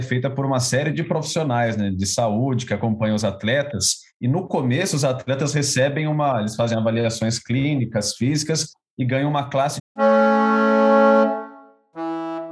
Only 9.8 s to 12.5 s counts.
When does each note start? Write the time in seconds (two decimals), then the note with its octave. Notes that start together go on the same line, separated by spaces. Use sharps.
9.98 A3 C#4
11.96 E3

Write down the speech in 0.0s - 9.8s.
é feita por uma série de profissionais, né, de saúde que acompanham os atletas e no começo, os atletas recebem uma. Eles fazem avaliações clínicas, físicas e ganham uma classe